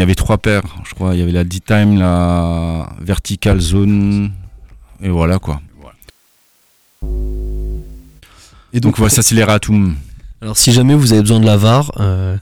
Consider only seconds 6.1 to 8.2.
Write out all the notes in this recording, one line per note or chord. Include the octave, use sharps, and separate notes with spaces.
G#1